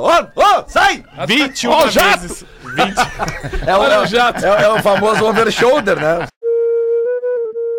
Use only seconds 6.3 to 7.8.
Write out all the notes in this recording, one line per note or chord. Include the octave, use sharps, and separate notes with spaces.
A#4
B4
B4
A#4
A4
A#4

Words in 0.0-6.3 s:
Ô, ô, sai! 21 Ó, o jato! vezes. 20... É o, Olha é, o jato. é, é o famoso over shoulder, né?